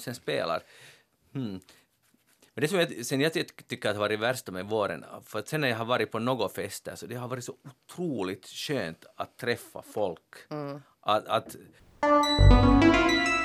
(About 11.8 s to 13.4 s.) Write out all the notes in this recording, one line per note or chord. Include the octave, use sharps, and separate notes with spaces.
D4
B6
G1
B3
C#4
E4
F4
B6
E6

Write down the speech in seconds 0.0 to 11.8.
sen spelar. Hmm. Men det som jag, sen jag ty- tycker att har varit värsta med våren, för att sen när jag har varit på några fester så det har varit så otroligt skönt att träffa folk. Att, att